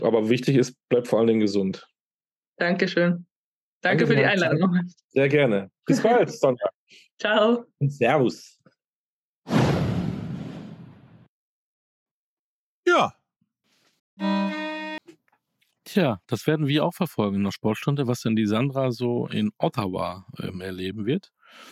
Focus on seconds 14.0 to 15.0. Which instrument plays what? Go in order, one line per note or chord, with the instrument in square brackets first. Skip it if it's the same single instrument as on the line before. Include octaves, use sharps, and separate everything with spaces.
[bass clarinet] G3 [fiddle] D#4
[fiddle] D#4